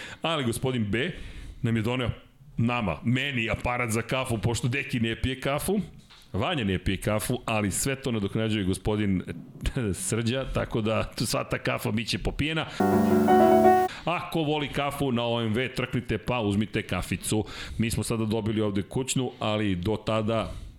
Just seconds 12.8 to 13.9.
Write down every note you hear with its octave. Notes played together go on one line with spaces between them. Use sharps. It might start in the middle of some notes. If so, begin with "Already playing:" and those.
Already playing: G2 F#4
D2
D2
D2 F#4 F#5
E4 E5
D2
F#4 F#5
F#4 F#5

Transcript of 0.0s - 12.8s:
ali gospodin B nam je doneo nama, meni aparat za kafu, pošto Deki ne pije kafu, Vanja ne pije kafu, ali sve to nadoknađuje gospodin Srđa, tako da sva ta kafa biće popijena.